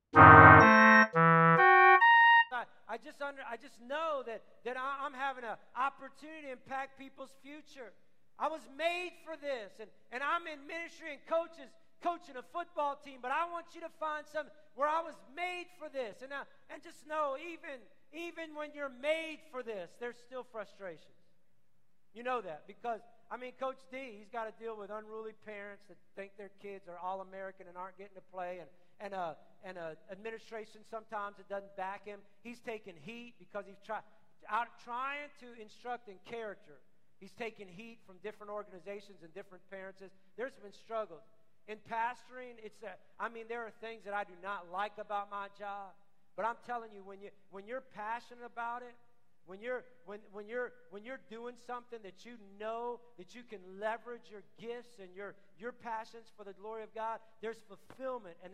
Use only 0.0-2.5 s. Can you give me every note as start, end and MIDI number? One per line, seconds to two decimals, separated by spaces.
0.15 0.60 42
0.15 0.60 45
0.15 0.60 51
0.15 0.60 60
0.15 0.60 63
0.60 1.02 57
0.60 1.02 72
0.60 1.02 94
1.14 1.55 52
1.57 1.95 66
1.57 1.95 79
2.01 2.41 82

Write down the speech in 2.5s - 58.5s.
I, I, just, under, I just know that, that I, I'm having an opportunity to impact people's future. I was made for this. And, and I'm in ministry and coaches, coaching a football team, but I want you to find something where I was made for this. And, now, and just know, even, even when you're made for this, there's still frustrations. You know that because, I mean, Coach D, he's got to deal with unruly parents that think their kids are all American and aren't getting to play. And, and, a, and a administration sometimes that doesn't back him. He's taking heat because he's try, out trying to instruct in character. He's taking heat from different organizations and different parents. There's been struggles. In pastoring, it's a, I mean, there are things that I do not like about my job. But I'm telling you, when, you, when you're passionate about it, when you're, when, when, you're, when you're doing something that you know that you can leverage your gifts and your, your passions for the glory of God, there's fulfillment and